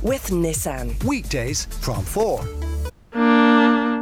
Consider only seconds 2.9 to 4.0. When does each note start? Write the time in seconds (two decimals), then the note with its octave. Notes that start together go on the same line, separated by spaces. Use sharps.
3.15 A#3 D4